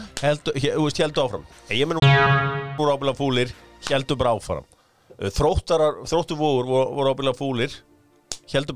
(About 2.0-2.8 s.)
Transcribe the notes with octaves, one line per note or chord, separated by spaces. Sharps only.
C#3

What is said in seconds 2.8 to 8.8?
voru ábyrlega fúlir, heldur bara áfram. Uh, þróttarar, þróttu voru voru, ábyrlega fúlir. Heldur